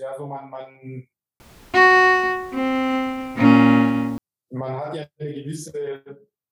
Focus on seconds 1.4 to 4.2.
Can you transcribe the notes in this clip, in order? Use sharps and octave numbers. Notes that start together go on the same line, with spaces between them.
F#4
C4
A#2 C#4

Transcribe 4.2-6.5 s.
man hat ja eine gewisse